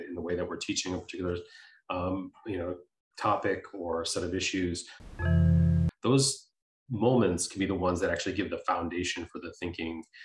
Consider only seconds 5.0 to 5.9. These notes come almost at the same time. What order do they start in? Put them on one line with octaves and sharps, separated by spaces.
F2 C3 E3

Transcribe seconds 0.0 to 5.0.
in the way that we're teaching a particular, um, you know, topic or set of issues.